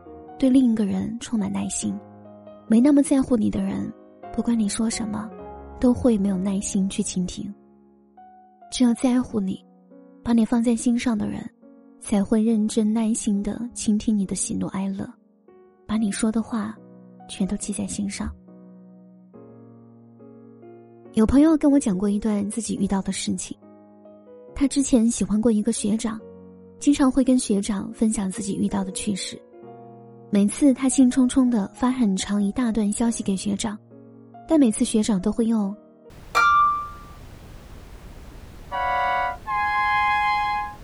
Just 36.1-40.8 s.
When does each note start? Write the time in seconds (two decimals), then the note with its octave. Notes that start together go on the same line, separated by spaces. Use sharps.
36.35 D6 F6
38.73 C#5 D5 F5 F#5 B5
39.48 G#5 C6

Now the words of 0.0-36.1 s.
对另一个人充满耐心，没那么在乎你的人，不管你说什么，都会没有耐心去倾听。只有在乎你，把你放在心上的人，才会认真耐心的倾听你的喜怒哀乐，把你说的话，全都记在心上。有朋友跟我讲过一段自己遇到的事情，他之前喜欢过一个学长。经常会跟学长分享自己遇到的趣事，每次他兴冲冲的发很长一大段消息给学长，但每次学长都会用